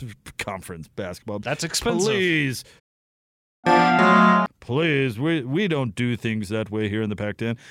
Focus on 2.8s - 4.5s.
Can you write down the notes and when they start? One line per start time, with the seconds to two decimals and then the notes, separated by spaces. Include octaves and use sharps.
3.66 F3 B3 D4 F5
3.99 F#3 G#3 A3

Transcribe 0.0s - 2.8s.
conference basketball. That's expensive. Please,